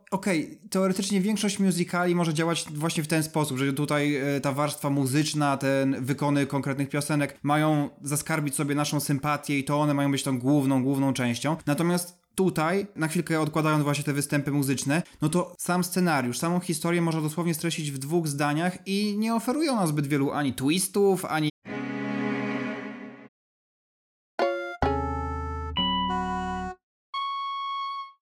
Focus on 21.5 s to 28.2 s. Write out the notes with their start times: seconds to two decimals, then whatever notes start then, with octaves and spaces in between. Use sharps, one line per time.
21.67 C3 G#3 B3 C#4
24.39 F4 C#5 F5
24.82 D#2 C3 C4 C#4 G#4 A4
25.77 D1 F#3 C4 B5
26.09 F#4
27.14 C#6